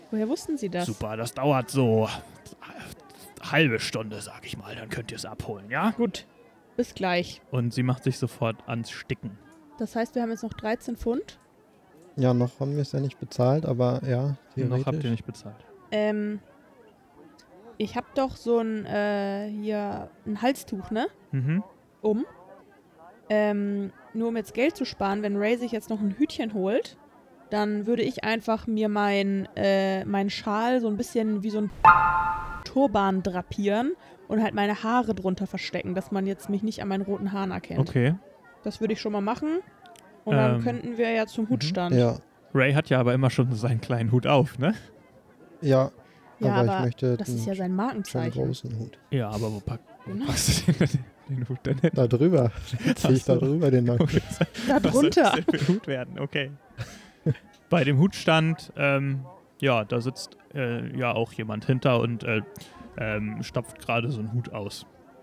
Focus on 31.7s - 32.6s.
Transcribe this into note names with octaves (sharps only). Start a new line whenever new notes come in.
A5 C6 D#6 F6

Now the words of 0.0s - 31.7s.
Woher wussten Sie das? Super, das dauert so halbe Stunde, sag ich mal, dann könnt ihr es abholen, ja? Gut. Bis gleich. Und sie macht sich sofort ans Sticken. Das heißt, wir haben jetzt noch 13 Pfund. Ja, noch haben wir es ja nicht bezahlt, aber ja. Noch habt ihr nicht bezahlt. Ähm, ich hab doch so ein, äh, hier, ein Halstuch, ne? Mhm. Um. Ähm, nur um jetzt Geld zu sparen, wenn Ray sich jetzt noch ein Hütchen holt, dann würde ich einfach mir mein, äh, meinen Schal so ein bisschen wie so ein